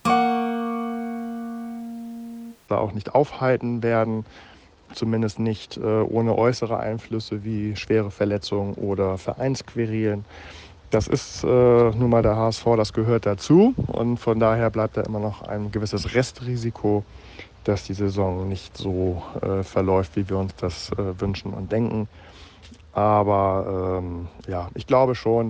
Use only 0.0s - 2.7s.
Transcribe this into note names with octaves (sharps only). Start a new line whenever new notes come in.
A#3 F#5 C#6 D6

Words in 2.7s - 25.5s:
da auch nicht aufhalten werden zumindest nicht äh, ohne äußere Einflüsse wie schwere Verletzungen oder Vereinsquerelen. Das ist äh, nun mal der HSV, das gehört dazu und von daher bleibt da immer noch ein gewisses Restrisiko, dass die Saison nicht so äh, verläuft, wie wir uns das äh, wünschen und denken. Aber ähm, ja, ich glaube schon,